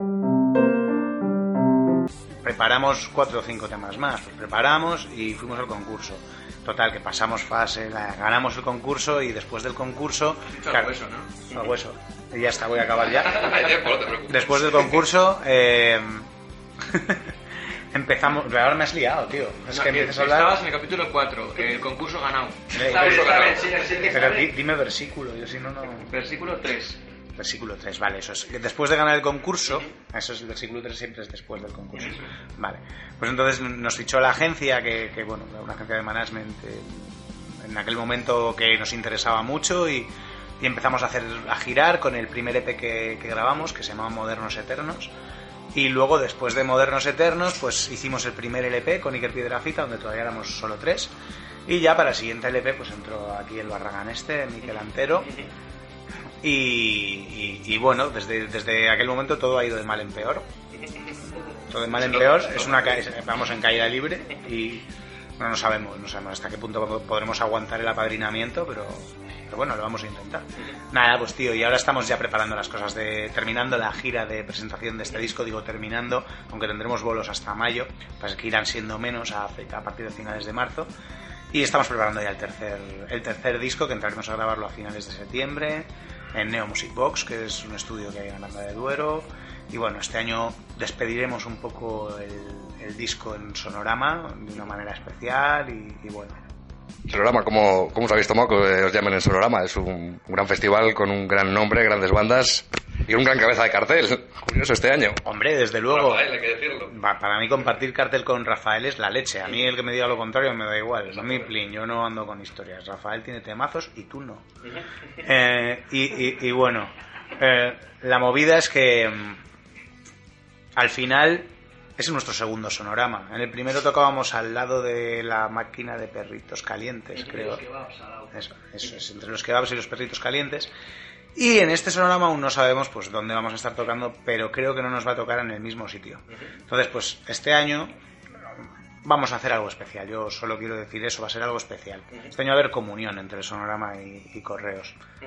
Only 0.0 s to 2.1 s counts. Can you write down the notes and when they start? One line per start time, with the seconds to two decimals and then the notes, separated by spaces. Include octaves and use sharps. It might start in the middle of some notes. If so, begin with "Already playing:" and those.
Already playing: G3
0.22 C3
0.55 A#3 C5
0.88 D4
1.21 G3
1.54 C3
1.87 F3